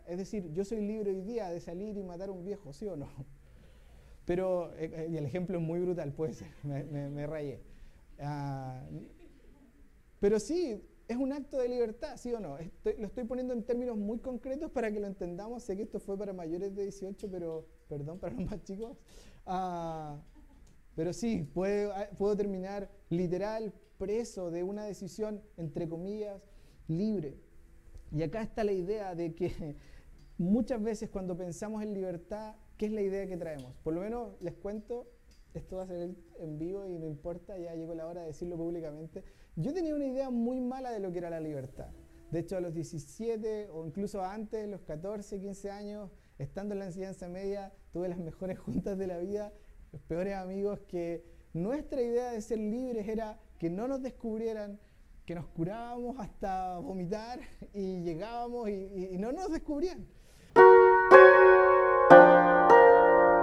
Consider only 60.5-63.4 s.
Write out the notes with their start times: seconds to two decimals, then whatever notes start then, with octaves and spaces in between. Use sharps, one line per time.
60.56 F#4 A#4
61.11 F#4 C5 C#5 G#5
62.10 F3 D4 G5
62.70 A#4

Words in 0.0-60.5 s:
Es decir, yo soy libre hoy día de salir y matar a un viejo, ¿sí o no? Pero eh, eh, y el ejemplo es muy brutal, puede ser, me, rayé. Ah, pero sí, es un acto de libertad, ¿sí o no? lo estoy poniendo en términos muy concretos para que lo entendamos. Sé que esto fue para mayores de 18, pero perdón, para los más chicos. Ah, pero sí, ah, puedo terminar literal preso de una decisión, entre comillas, libre. Y acá está la idea de que muchas veces cuando pensamos en libertad ¿Qué es la idea que traemos? Por lo menos les cuento, esto va a ser en vivo y no importa, ya llegó la hora de decirlo públicamente. Yo tenía una idea muy mala de lo que era la libertad. De hecho, a los 17 o incluso antes, los 14, 15 años, estando en la enseñanza media, tuve las mejores juntas de la vida, los peores amigos, que nuestra idea de ser libres era que no nos descubrieran, que nos curábamos hasta vomitar y llegábamos y, no nos descubrían